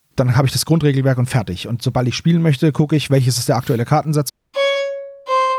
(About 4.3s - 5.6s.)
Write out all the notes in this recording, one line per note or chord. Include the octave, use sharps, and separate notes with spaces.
C#5
C5